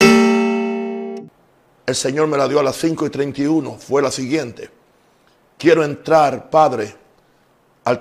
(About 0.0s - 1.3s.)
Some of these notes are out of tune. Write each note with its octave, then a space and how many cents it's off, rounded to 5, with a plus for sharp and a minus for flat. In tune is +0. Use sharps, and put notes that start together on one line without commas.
G3 +0 A#3 -40 A4 +0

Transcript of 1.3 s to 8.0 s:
el Señor me la dio a las 5 y 31, fue la siguiente. Quiero entrar, Padre, al